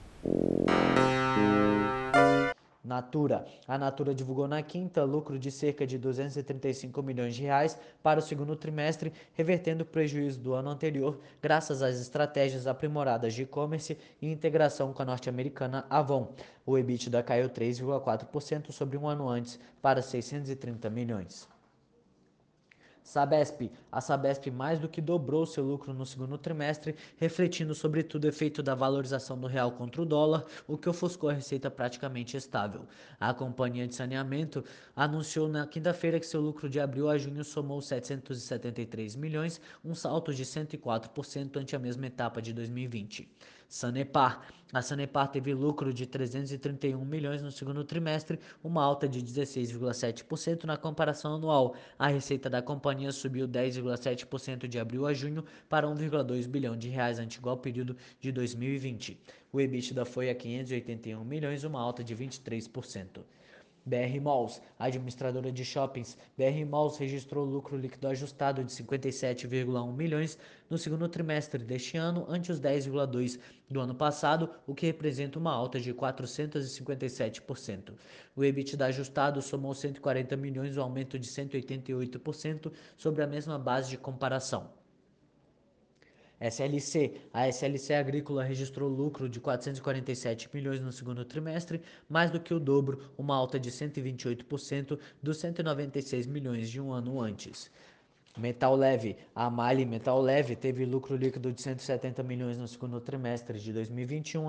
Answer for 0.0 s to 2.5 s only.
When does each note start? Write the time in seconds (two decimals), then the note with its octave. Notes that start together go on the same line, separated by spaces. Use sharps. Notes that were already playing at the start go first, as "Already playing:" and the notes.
0.24 F1
0.68 C2 C3
0.96 C3
1.36 G#2
2.14 C#3 B4 D5 F5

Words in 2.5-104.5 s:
Natura. A Natura divulgou na quinta lucro de cerca de 235 milhões de reais para o segundo trimestre, revertendo o prejuízo do ano anterior, graças às estratégias aprimoradas de e-commerce e integração com a norte-americana Avon. O EBITDA caiu 3,4% sobre um ano antes para 630 milhões. Sabesp. A Sabesp mais do que dobrou seu lucro no segundo trimestre, refletindo sobretudo o efeito da valorização do real contra o dólar, o que ofuscou a receita praticamente estável. A companhia de saneamento anunciou na quinta-feira que seu lucro de abril a junho somou 773 milhões, um salto de 104% ante a mesma etapa de 2020. Sanepar. A Sanepar teve lucro de 331 milhões no segundo trimestre, uma alta de 16,7% na comparação anual. A receita da companhia subiu 10,7% de abril a junho para 1,2 bilhão de reais ante igual período de 2020. O EBITDA foi a 581 milhões, uma alta de 23%. BR Malls, administradora de shoppings, BR Malls registrou lucro líquido ajustado de 57,1 milhões no segundo trimestre deste ano, ante os 10,2 do ano passado, o que representa uma alta de 457%. O EBITDA ajustado somou 140 milhões, um aumento de 188% sobre a mesma base de comparação. SLC. A SLC Agrícola registrou lucro de 447 milhões no segundo trimestre, mais do que o dobro, uma alta de 128% dos 196 milhões de um ano antes. Metal Leve. A Mali Metal Leve teve lucro líquido de 170 milhões no segundo trimestre de 2021,